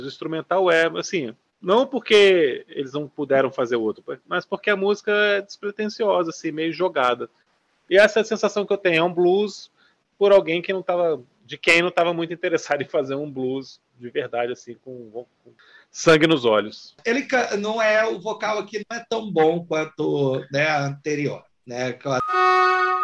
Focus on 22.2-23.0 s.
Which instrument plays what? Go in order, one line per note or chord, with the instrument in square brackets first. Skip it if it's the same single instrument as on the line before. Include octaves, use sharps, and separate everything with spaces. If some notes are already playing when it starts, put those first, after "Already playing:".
Already playing: [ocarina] D#6
[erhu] F#4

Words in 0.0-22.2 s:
o instrumental é, assim, não porque eles não puderam fazer outro, mas porque a música é despretensiosa, assim, meio jogada. E essa é a sensação que eu tenho, é um blues por alguém que não estava, de quem não estava muito interessado em fazer um blues de verdade, assim, com, com, sangue nos olhos. Ele não é, o vocal aqui não é tão bom quanto né, a anterior né?